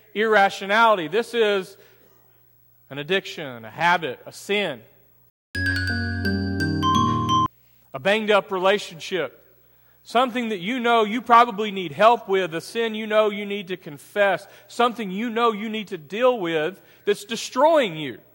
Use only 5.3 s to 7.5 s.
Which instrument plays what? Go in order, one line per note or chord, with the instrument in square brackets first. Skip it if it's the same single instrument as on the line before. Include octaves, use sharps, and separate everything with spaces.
[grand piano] F#2 [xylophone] G#6
[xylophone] G6
F#6
[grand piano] A#3 [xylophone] G6
[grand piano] G3 [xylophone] G6
[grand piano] D#3 [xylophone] G6
[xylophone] C6
[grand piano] A#2 [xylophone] C#6
[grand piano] D#4 [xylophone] C6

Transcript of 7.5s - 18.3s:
a banged up relationship, something that you know you probably need help with, a sin you know you need to confess, something you know you need to deal with that's destroying you,